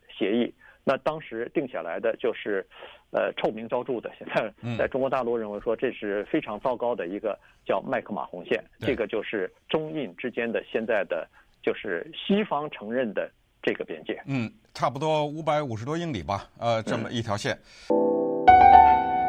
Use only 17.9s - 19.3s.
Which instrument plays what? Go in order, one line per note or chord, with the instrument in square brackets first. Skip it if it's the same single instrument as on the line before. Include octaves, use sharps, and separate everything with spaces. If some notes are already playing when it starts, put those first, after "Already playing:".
Already playing: [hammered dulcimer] C3 E3 A3 D4
[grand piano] F#5
G5
F#5 A5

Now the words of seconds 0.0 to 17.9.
协议。那当时定下来的就是，呃，臭名昭著的。现在在中国大陆认为说这是非常糟糕的一个叫麦克马洪线，这个就是中印之间的现在的就是西方承认的这个边界。嗯，差不多五百五十多英里吧，呃，这么一条线。